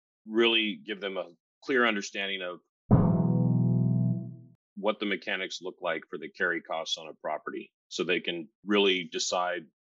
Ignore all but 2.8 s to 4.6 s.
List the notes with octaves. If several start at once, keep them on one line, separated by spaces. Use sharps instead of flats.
B2 E3 F#3 G#3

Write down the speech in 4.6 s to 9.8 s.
what the mechanics look like for the carry costs on a property so they can really decide